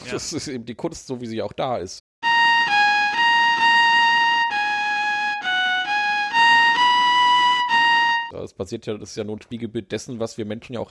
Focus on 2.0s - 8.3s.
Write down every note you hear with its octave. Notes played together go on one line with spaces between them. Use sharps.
A#5
G#5
A#5
A#5
G#5
F#5
G#5
A#5
B5
A#5